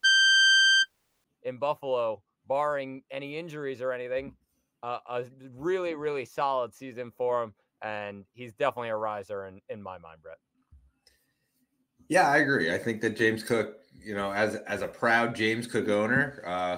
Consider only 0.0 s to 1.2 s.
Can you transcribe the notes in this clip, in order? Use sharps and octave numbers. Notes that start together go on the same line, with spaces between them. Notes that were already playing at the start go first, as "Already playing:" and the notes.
G6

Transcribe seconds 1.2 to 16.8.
in Buffalo, barring any injuries or anything. Uh, a really, really solid season for him, and he's definitely a riser in, in my mind, Brett. Yeah, I agree. I think that James Cook, you know, as as a proud James Cook owner uh,